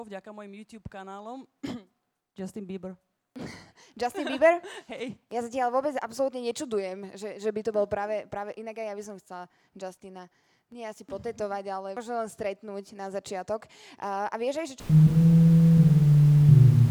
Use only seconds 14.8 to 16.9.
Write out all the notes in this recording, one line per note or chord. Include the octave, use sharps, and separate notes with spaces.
D#3
E3
D3
B2
A#2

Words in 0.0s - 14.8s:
vďaka mojim YouTube kanálom. Justin Bieber. Justin Bieber? Hej. Ja zatiaľ vôbec absolútne nečudujem, že, že by to bol práve, práve inak aj ja by som chcela Justina nie asi potetovať, ale možno len stretnúť na začiatok. A, a vieš aj, že